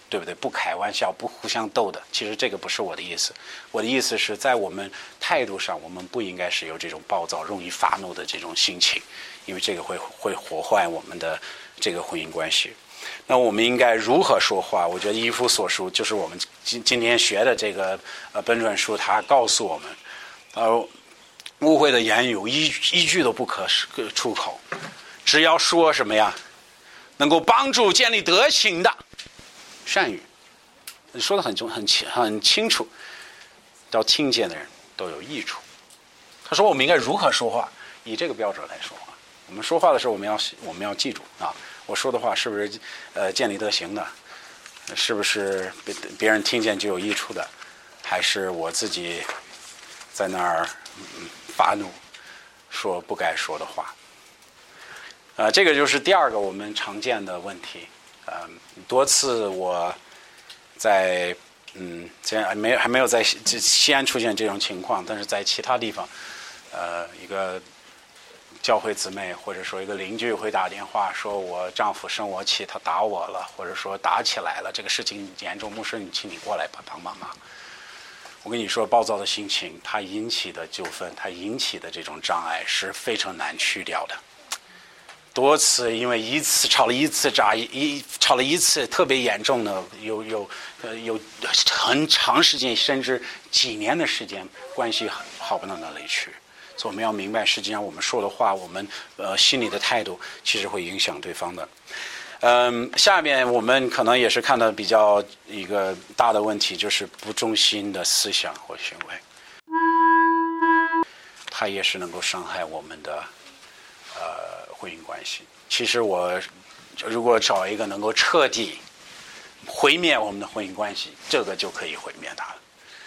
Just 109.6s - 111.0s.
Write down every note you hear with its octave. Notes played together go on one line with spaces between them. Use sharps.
E4
E4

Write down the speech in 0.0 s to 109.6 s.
对不对？不开玩笑，不互相斗的。其实这个不是我的意思。我的意思是在我们态度上，我们不应该是有这种暴躁、容易发怒的这种心情，因为这个会会破坏我们的这个婚姻关系。那我们应该如何说话？我觉得《一夫所书》就是我们今今天学的这个呃本传书，它告诉我们：呃，误会的言语一一句都不可出口，只要说什么呀，能够帮助建立德行的。善语，你说的很重很清很清楚，到听见的人都有益处。他说：“我们应该如何说话？以这个标准来说话。我们说话的时候，我们要我们要记住啊，我说的话是不是呃建立德行的？是不是别别人听见就有益处的？还是我自己在那儿发怒说不该说的话？啊，这个就是第二个我们常见的问题。”嗯，多次我在嗯，虽然没还没有在西西安出现这种情况，但是在其他地方，呃，一个教会姊妹或者说一个邻居会打电话说，我丈夫生我气，他打我了，或者说打起来了，这个事情严重，牧师，你请你过来帮帮忙忙。我跟你说，暴躁的心情，它引起的纠纷，它引起的这种障碍是非常难去掉的。多次因为一次吵了一次架，一吵了一次特别严重的，有有呃有很长时间甚至几年的时间，关系好不到哪里去。所以我们要明白，实际上我们说的话，我们呃心里的态度，其实会影响对方的。嗯，下面我们可能也是看到比较一个大的问题，就是不忠心的思想或行为，